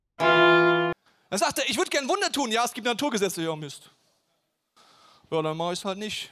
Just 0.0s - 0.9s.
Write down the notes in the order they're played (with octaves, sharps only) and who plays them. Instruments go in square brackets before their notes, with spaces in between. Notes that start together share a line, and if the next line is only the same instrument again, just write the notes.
[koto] E3 [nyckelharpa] F4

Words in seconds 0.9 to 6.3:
Dann sagt er, ich würde gerne Wunder tun. Ja, es gibt Naturgesetze. Ja, Mist. Ja, dann mache ich es halt nicht.